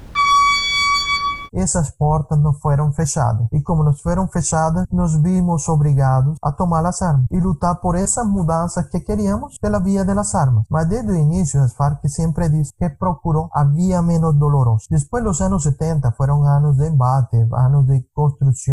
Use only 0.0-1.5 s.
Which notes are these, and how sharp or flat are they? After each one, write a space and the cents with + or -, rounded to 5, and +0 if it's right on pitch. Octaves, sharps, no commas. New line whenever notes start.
C#6 +45